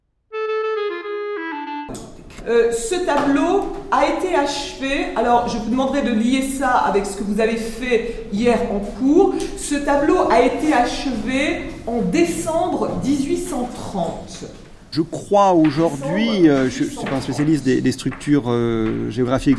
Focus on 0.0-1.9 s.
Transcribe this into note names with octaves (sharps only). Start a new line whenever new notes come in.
A4
A4
A4
G#4
F4
G#4
E4
D4
D4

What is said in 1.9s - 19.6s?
Euh, euh, ce tableau a été achevé, alors je vous demanderai de lier ça avec ce que vous avez fait hier en cours. Ce tableau a été achevé en décembre 1830. Je crois aujourd'hui, euh, je ne suis pas un spécialiste des, des structures euh, géographiques